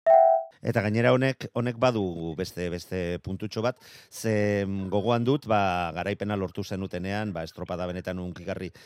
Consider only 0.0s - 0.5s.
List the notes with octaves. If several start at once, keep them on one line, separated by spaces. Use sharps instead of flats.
E5 F#5 G5